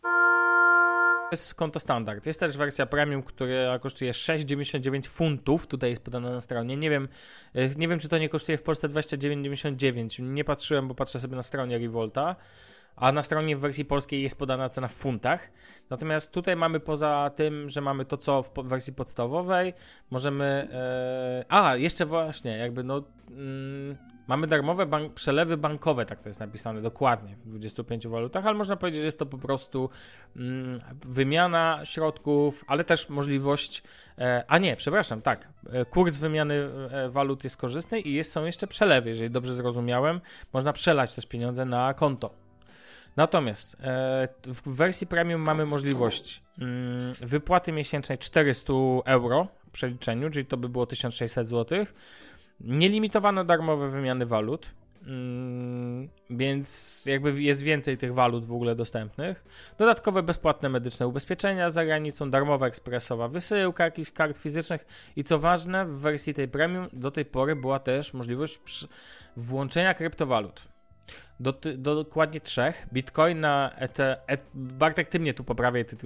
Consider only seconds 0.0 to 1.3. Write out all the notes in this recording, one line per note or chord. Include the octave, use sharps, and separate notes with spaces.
F4 A#4